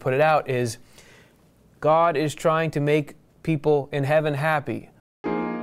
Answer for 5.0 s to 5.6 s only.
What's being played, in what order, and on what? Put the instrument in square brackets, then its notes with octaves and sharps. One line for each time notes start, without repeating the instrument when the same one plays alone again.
[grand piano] F3 A#3 D#4 G#4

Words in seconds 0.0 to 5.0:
put it out, is God is trying to make people in heaven happy.